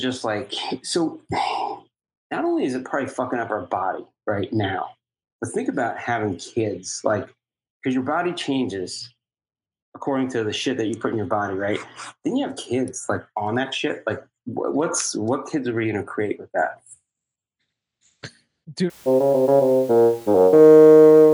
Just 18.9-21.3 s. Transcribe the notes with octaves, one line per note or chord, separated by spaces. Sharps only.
C3
C#3
C3
C#3
C3
A#2
G#2
F#2
D#3